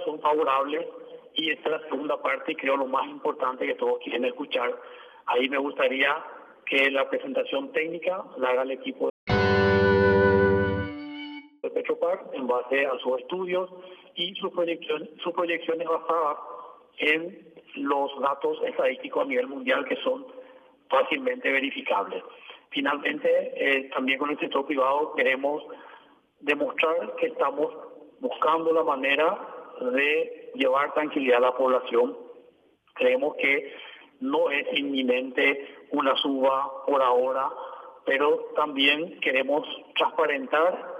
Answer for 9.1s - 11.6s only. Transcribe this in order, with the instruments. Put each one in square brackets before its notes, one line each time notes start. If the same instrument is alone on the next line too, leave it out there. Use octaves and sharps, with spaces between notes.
[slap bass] F2 G#2 F#3 [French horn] G3 [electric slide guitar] D4 F#5 [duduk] B4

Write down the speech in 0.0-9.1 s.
son favorables y esta es la segunda parte y creo lo más importante que todos quieren escuchar. Ahí me gustaría que la presentación técnica la haga el equipo